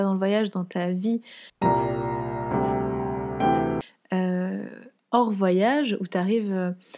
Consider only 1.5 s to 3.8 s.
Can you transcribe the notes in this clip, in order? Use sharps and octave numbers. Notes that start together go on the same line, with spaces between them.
C2 A#2 G3 A#5
D2 C3 G3
D2 C3 E3 G5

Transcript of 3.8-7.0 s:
hors voyage où tu arrives euh,